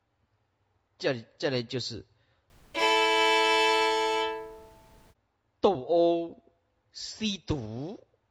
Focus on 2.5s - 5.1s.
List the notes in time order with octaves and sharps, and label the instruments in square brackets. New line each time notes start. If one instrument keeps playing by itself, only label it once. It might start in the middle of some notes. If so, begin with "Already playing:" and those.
[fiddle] E4 A4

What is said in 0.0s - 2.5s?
这里这里就是